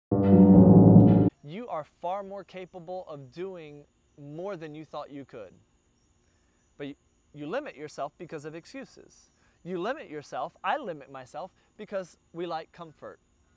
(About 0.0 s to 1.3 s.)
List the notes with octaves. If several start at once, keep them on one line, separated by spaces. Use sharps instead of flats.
G2
F#3
A1
D#3
D3